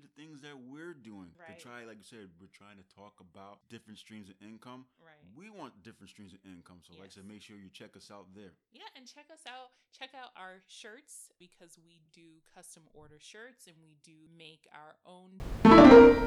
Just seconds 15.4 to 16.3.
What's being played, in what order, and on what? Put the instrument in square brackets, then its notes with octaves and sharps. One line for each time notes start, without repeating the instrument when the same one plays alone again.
[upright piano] A3
E4
D4
C4
A#4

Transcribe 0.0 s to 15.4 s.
see the things that we're doing. Right. To try, like I said, we're trying to talk about different streams of income. Right. We want different streams of income. So, like I said, make sure you check us out there. Yeah, and check us out. Check out our shirts because we do custom order shirts and we do make our own